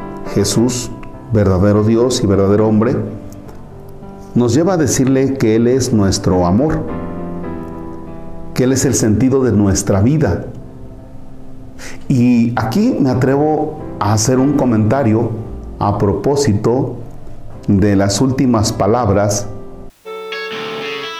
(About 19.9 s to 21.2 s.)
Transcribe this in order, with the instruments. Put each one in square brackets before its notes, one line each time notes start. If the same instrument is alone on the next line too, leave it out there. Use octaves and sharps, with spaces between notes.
[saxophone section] F#3 A4
[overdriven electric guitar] C#5
D2 C3
C#3
E4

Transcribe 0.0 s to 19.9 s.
Jesús, verdadero Dios y verdadero hombre, nos lleva a decirle que Él es nuestro amor, que Él es el sentido de nuestra vida. Y aquí me atrevo a hacer un comentario a propósito de las últimas palabras